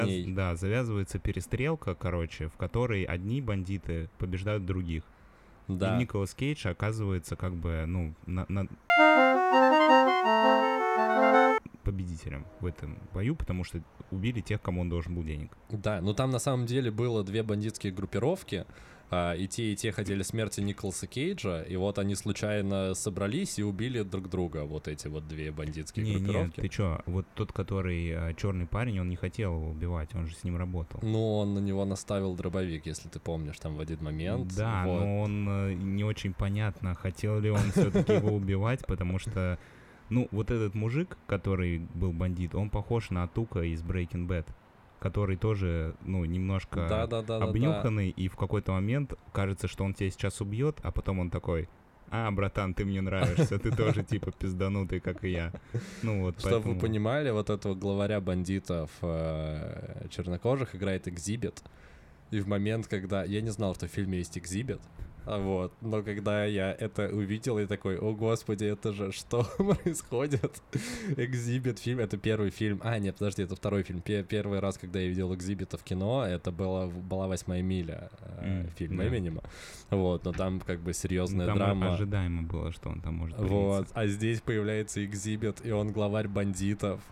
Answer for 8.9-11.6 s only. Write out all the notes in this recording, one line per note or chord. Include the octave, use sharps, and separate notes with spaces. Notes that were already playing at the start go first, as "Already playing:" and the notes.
Already playing: F5
D#4
C4
F#4
C4 A#5
A5
D#4 A#5
C6
C4 A#5
F#4 C6
A3 A#5
C4
A4
F#4
A3 A5
F#5
C4
F5
A4 F#5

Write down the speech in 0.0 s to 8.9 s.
огней. Да, завязывается перестрелка, короче, в которой одни бандиты побеждают других. Да. И Николас Кейдж оказывается как бы, ну, на, на